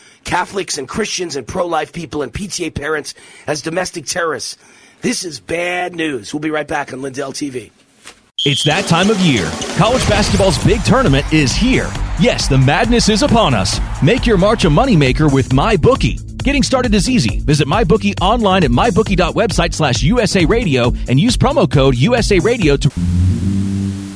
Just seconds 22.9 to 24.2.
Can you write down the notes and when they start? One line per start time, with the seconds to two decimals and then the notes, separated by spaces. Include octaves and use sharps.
22.97 F2
23.08 F2
23.19 F#2
23.31 A#2
23.42 G2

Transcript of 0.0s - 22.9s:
Catholics and Christians and pro life people and PTA parents as domestic terrorists. This is bad news. We'll be right back on Lindell TV. It's that time of year. College basketball's big tournament is here. Yes, the madness is upon us. Make your March a moneymaker with MyBookie. Getting started is easy. Visit MyBookie online at mybookie.website slash USA Radio and use promo code USA Radio to